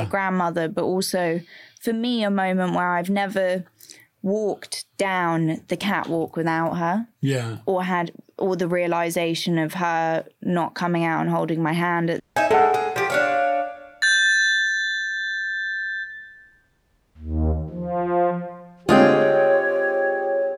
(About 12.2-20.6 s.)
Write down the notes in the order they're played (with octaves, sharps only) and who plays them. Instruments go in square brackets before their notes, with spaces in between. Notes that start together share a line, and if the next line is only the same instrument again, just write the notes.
[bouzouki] D#4 E5 [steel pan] G#5
[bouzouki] G#3 [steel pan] A4 F#5
[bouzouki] G#4
F3 G4
D4 C#5 F5
[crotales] G6 A6
[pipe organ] D#2
F3
[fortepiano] D3 G#3 C4 [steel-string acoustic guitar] F4 G#4 G5 [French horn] G4 [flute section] C#5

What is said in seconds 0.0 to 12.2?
my grandmother, but also for me, a moment where I've never walked down the catwalk without her Yeah. or had or the realization of her not coming out and holding my hand at